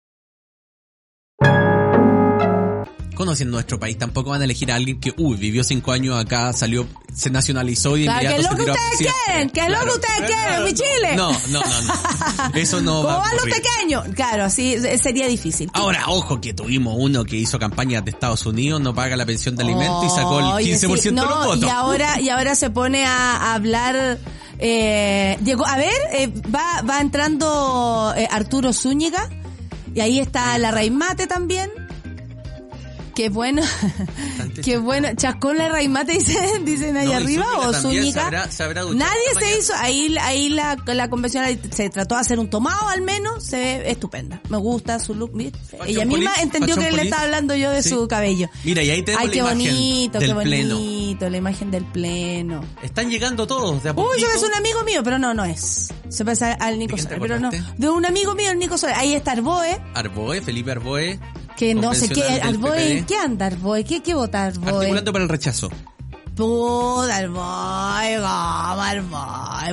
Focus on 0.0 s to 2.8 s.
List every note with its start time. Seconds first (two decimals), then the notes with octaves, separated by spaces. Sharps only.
1.41 G#1 C#3 F3 G#4 G#5 G#6
1.93 F#3 A3 A#3 C4
2.40 F#3 E5 F5 E6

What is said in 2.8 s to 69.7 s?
conociendo nuestro país, tampoco van a elegir a alguien que, uy, vivió cinco años acá, salió, se nacionalizó y de Claro, inmediato que es lo se que ustedes quieren, que es lo que ustedes quieren, mi Chile. No, no, no, no. Eso no ¿Cómo va a van los pequeños? Claro, así eh, sería difícil. Ahora, ojo que tuvimos uno que hizo campañas de Estados Unidos, no paga la pensión de alimentos y sacó el 15% Oye, sí, de no, los votos. Y ahora, y ahora se pone a, a hablar, eh, llegó, a ver, eh, va, va entrando eh, Arturo Zúñiga, y ahí está la Raíz Mate también. Qué bueno. Qué bueno. Chascón la raimate dicen, dicen ahí No, arriba o Zúñiga. duchado Nadie se mañana. hizo, ahí, ahí la, la convención se trató de hacer un tomado al menos, se ve estupenda. Me gusta su look. Ella misma police, entendió que fashion le police. estaba hablando yo de Sí. su cabello. Mira, y ahí tenemos Ay, la qué imagen bonito, del qué pleno. bonito, la imagen del pleno. Están llegando todos de a Uy, poquito. se parece un amigo mío, pero no, no es. Se parece al Nico ¿De quién te Soler, pero no. De un amigo mío, el Nico Soler. Ahí está Arboe, Arboe, Felipe Arboe. Que no sé qué, Arboe, PPD, ¿en qué anda Arboe? ¿Qué, qué vota Arboe? Articulando para el rechazo. Puta, Arboe, goma, Arboe.